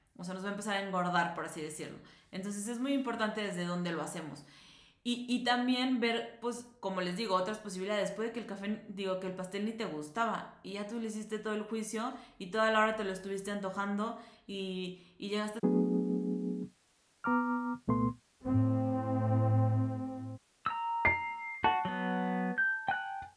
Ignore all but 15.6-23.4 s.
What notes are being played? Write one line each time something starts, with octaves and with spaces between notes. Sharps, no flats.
F#3 A3 B3 D4 G#4
B3 A#5 D6 F6
C2 A#2 A3 B3 C6
A2 C4
A#5 E6
C7
F#4 A5
F#3 B3
G6
G5 G#5 F#6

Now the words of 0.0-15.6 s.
O sea, nos va a empezar a engordar, por así decirlo. Entonces es muy importante desde dónde lo hacemos. Y, y, también ver, pues, como les digo, otras posibilidades. Puede que el café, digo, que el pastel ni te gustaba y ya tú le hiciste todo el juicio y toda la hora te lo estuviste antojando y, y llegaste